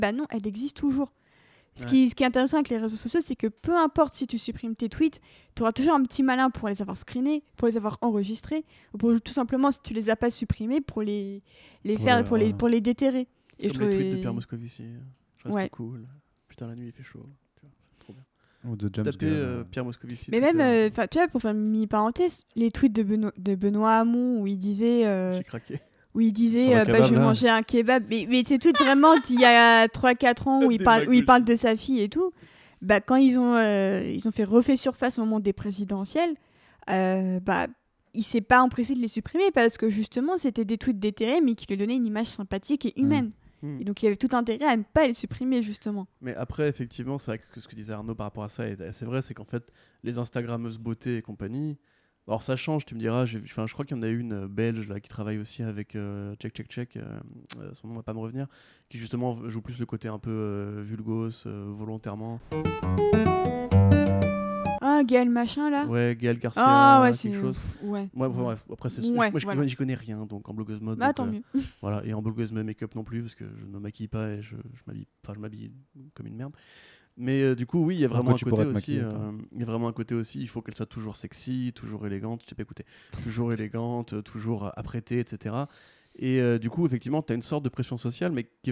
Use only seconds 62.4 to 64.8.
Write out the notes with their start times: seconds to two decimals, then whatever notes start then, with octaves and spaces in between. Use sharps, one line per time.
62.52 D#3
62.65 A4
62.83 F#2
62.98 G#4
63.13 A3
63.26 F#4
63.45 B3
63.71 G2
63.91 D4
64.06 G2
64.22 D5
64.65 G#5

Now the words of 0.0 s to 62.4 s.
Bah non, elle existe toujours. Ce, qui, ce qui est intéressant avec les réseaux sociaux, c'est que peu importe si tu supprimes tes tweets, tu auras toujours un petit malin pour les avoir screenés, pour les avoir enregistrés, ou pour tout simplement, si tu les as pas supprimés, pour les, les faire, Ouais, pour, les, ouais. pour les déterrer. Et je les tweets de Pierre Moscovici. Je reste Ouais. cool. Putain, la nuit il fait chaud. Tu vois, c'est trop bien. Ou de James Tapez euh, euh, Pierre Moscovici. Mais même, euh, tu vois, pour faire une mini-parenthèse, les tweets de Benoît, de Benoît Hamon où il disait, euh, J'ai craqué. Où il disait euh, bah, kebab, je vais manger un kebab. Mais, mais c'est tout vraiment d'il y a 3-4 ans où il, parle, où il parle de sa fille et tout. Bah, quand ils ont, euh, ils ont fait refait surface au moment des présidentielles, euh, bah, il s'est pas empressé de les supprimer parce que justement c'était des tweets déterrés mais qui lui donnaient une image sympathique et humaine. Hmm. Et donc il avait tout intérêt à ne pas les supprimer justement. Mais après, effectivement, c'est vrai que ce que disait Arnaud par rapport à ça est assez vrai, c'est qu'en fait, les Instagrammeuses beauté et compagnie, alors ça change, tu me diras, enfin, je crois qu'il y en a une euh, belge là, qui travaille aussi avec euh, Check Check Check, euh, euh, son nom va pas me revenir, qui justement joue plus le côté un peu euh, vulgos, volontairement.